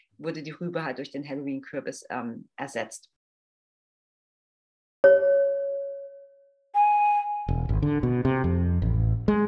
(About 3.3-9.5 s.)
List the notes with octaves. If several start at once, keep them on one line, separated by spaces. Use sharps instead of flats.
C#5
G#5
E1
G#1
D3
B2
C3
F2
A1
G#3